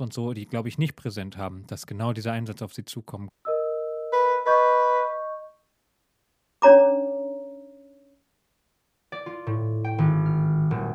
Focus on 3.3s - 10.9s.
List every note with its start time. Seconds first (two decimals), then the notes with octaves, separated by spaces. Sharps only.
3.45 A#4 D#5 E6
4.13 B4
4.46 B4 D#5 C#6 G6
6.62 C#4 D4 C#5 A#5 D6
9.12 D5
9.26 F4
9.47 A2
9.84 G5
9.98 G#1
10.26 F6
10.71 D#1